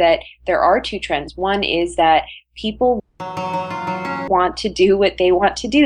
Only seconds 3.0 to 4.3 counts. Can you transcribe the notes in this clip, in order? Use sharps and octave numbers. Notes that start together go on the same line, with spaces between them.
F#3
F#3
F#3
F4
F#3
C#4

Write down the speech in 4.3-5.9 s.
want to do what they want to do.